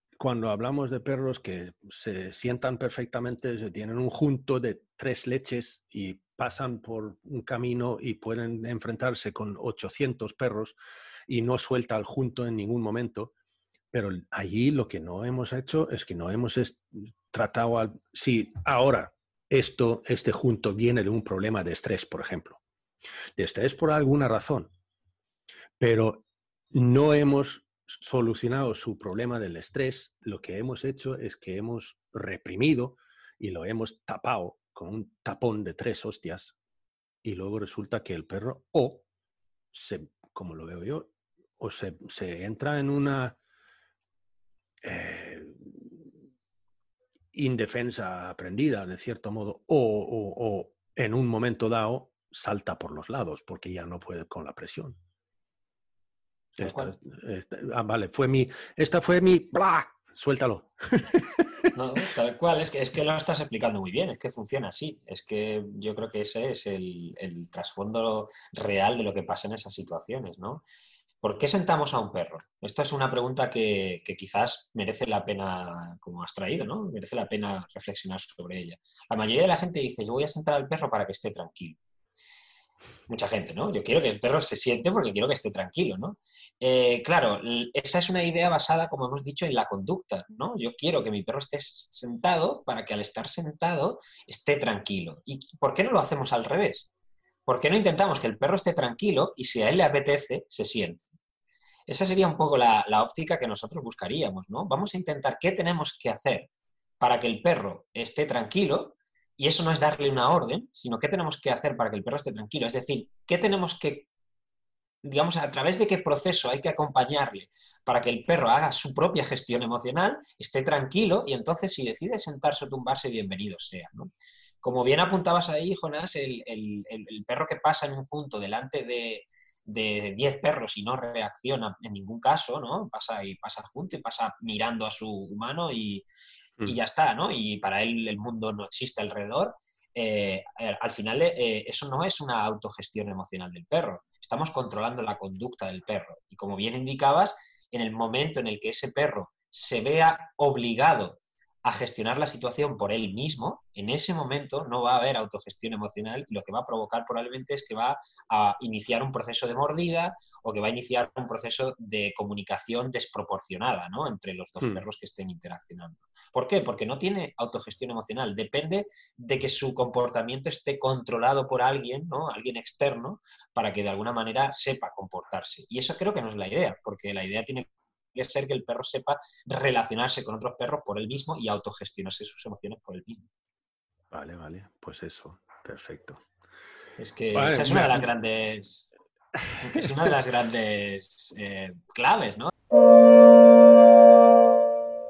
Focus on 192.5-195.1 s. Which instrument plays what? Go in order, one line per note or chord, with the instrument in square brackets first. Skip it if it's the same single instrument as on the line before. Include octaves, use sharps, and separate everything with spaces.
[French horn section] A#3 C5 D5